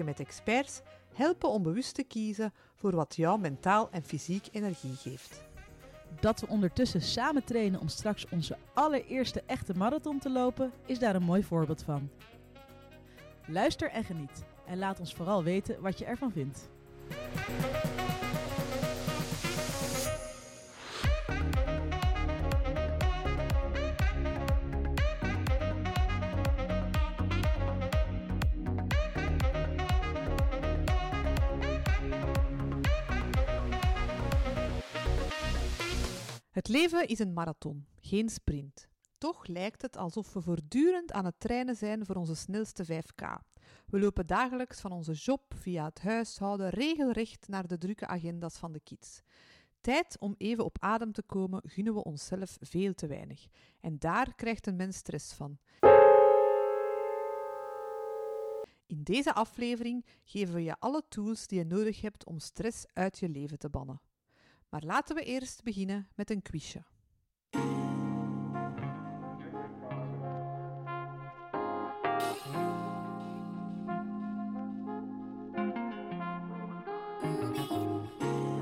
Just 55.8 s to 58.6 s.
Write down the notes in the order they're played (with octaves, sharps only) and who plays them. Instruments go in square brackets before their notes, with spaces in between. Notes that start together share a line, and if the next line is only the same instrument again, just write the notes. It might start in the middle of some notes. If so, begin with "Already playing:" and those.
[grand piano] G#4 A4 C5 C#5 G#5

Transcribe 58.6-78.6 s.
In deze aflevering geven we je alle tools die je nodig hebt om stress uit je leven te bannen. Maar laten we eerst beginnen met een quizje.